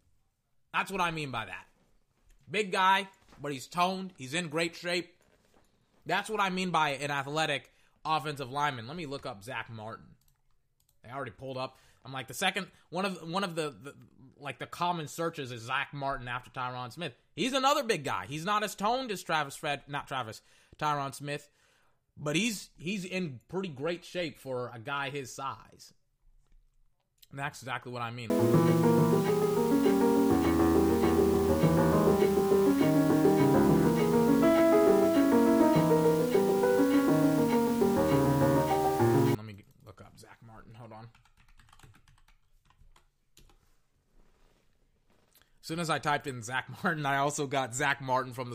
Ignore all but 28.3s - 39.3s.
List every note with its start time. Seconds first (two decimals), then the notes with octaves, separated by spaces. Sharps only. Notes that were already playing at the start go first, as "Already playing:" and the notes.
Already playing: G#3 B3 E4
28.39 A#2
28.54 E3
28.68 E3
28.83 A#3
28.98 E3
29.13 G3
29.28 G#4
29.42 G#4
29.56 A#3
29.71 C#4
29.86 G3
30.01 A#3
30.16 C#4
30.30 E2
30.45 E2
30.59 E2
30.75 G3
30.89 A#3
31.03 E2
31.18 G3
31.34 E2
31.48 D#2
31.63 E3
31.77 D#2
31.93 G#3
32.07 G3
32.22 G3
32.37 G3
32.51 G3
32.66 C#4
32.81 D#3
32.95 C#4
33.10 D#3
33.25 G3
33.40 C#3
33.54 C#2
33.69 E3
33.84 A#3
33.99 G#4
34.13 A#3
34.28 C#4
34.42 E4
34.58 E4
34.72 G#4
34.87 G3
35.01 E4
35.16 C#4
35.32 A#3
35.46 E4
35.60 D#4
35.75 E3
35.90 A#4
36.04 A#4
36.19 B3
36.34 G3
36.49 G3
36.63 B4
36.78 C#4
36.94 C#4
37.08 D#3
37.23 C#4
37.38 A#3
37.52 A#3
37.67 A#3
37.81 G3
37.96 D#2
38.11 C#3
38.25 C#3
38.41 D#2
38.55 D#4
38.70 G4
38.85 G4
38.99 A#2
39.14 C#3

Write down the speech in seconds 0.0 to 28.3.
That's what I mean by that. Big guy, but he's toned. He's in great shape. That's what I mean by an athletic offensive lineman. Let me look up Zack Martin. They already pulled up. I'm like the second one of one of the, the like the common searches is Zack Martin after Tyron Smith. He's another big guy. He's not as toned as Travis Fred, not Travis, Tyron Smith, but he's he's in pretty great shape for a guy his size. And that's exactly what I mean.